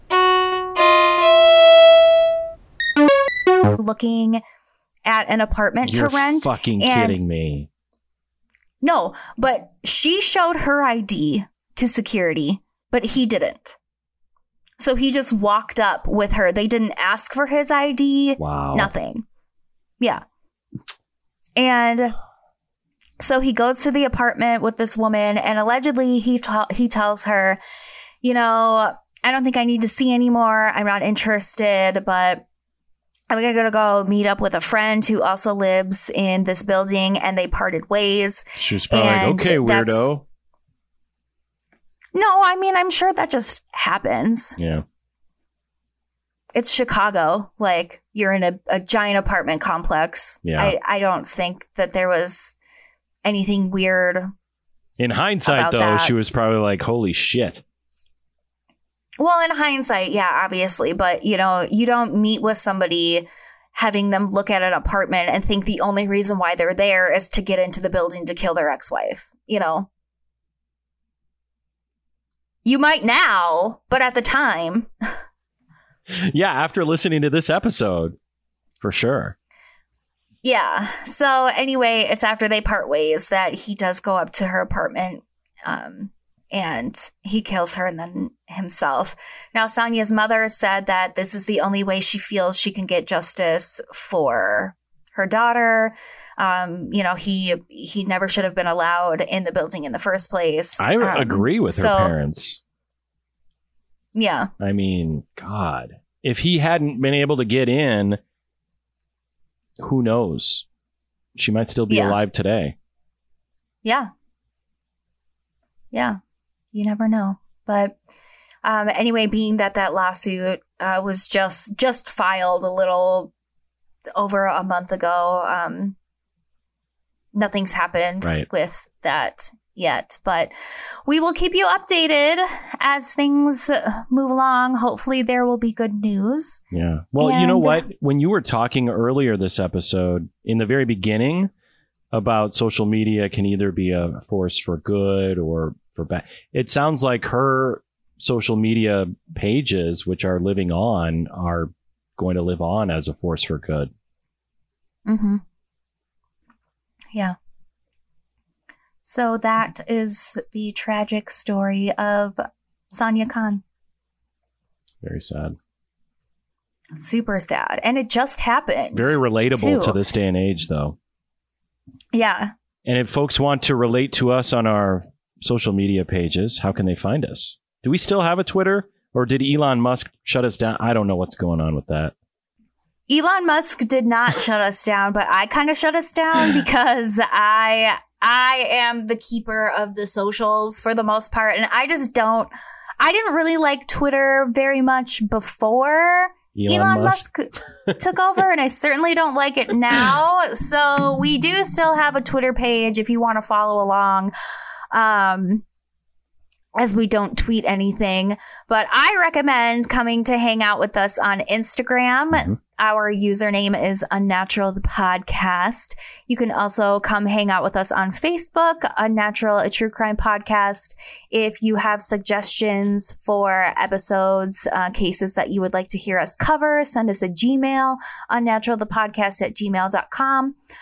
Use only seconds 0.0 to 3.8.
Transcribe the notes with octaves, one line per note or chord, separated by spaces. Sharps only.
F#4
F4 D#5
E5
A#6
D4
C#5
B6
F#4
G#2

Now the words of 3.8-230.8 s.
looking at an apartment You're to rent. Fucking kidding me. No, but she showed her ID to security, but he didn't. So he just walked up with her. They didn't ask for his ID. Wow. Nothing. Yeah. And so he goes to the apartment with this woman, and allegedly he ta- he tells her, you know, I don't think I need to see anymore. I'm not interested, but I'm gonna go meet up with a friend who also lives in this building, and they parted ways. She was probably like, okay, weirdo. No, I mean, I'm sure that just happens. Yeah. It's Chicago. Like, you're in a, a giant apartment complex. Yeah. I, I don't think that there was anything weird. In hindsight, though, that. she was probably like, holy shit. Well, in hindsight, yeah, obviously, but you know, you don't meet with somebody having them look at an apartment and think the only reason why they're there is to get into the building to kill their ex-wife, you know. You might now, but at the time, Yeah, after listening to this episode, for sure. yeah. So anyway, it's after they part ways that he does go up to her apartment um and he kills her and then himself. Now, Sania's mother said that this is the only way she feels she can get justice for her daughter. Um, you know, he he never should have been allowed in the building in the first place. I Um, agree with her parents. Yeah, I mean, God, if he hadn't been able to get in, who knows? She might still be Yeah. alive today. yeah, yeah. You never know, but. Um, anyway, being that that lawsuit uh, was just just filed a little over a month ago, um, nothing's happened Right. with that yet. But we will keep you updated as things move along. Hopefully, there will be good news. Yeah. Well, you know what? When you were talking earlier this episode, in the very beginning, about social media can either be a force for good or for bad, it sounds like her social media pages, which are living on, are going to live on as a force for good. Mm-hmm. Yeah. So that is the tragic story of Sania Khan. Very sad. Super sad. And it just happened. Very relatable Too. to this day and age, though. yeah. And if folks want to relate to us on our social media pages, how can they find us? Do we still have a Twitter or did Elon Musk shut us down? I don't know what's going on with that. Elon Musk did not shut us down, but I kind of shut us down because I I am the keeper of the socials for the most part and I just don't I didn't really like Twitter very much before Elon, Elon, Musk. Musk, took over, and I certainly don't like it now. So we do still have a Twitter page if you want to follow along. Um, as we don't tweet anything, but I recommend coming to hang out with us on Instagram. Mhm. Our username is Unnatural the Podcast. You can also come hang out with us on Facebook, Unnatural, a true crime podcast. If you have suggestions for episodes, uh, cases that you would like to hear us cover, send us a Gmail, Unnatural the Podcast at gmail.com.